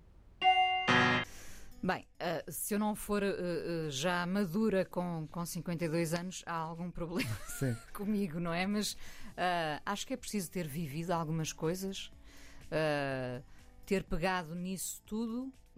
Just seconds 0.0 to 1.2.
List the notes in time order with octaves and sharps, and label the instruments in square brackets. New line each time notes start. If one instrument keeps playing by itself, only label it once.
[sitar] F#4 [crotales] C7 F7
[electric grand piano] G1 B2 [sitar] F3 [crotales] G#6 G7